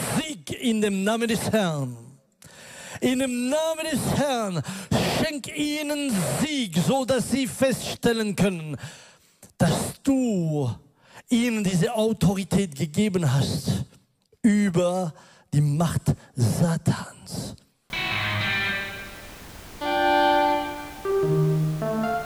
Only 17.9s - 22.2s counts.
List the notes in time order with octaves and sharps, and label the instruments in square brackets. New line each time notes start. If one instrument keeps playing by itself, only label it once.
[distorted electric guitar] E4 F#4
G#2
G3
[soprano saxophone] D4 [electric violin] F4 G5
[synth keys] G4
D#3
A3
F5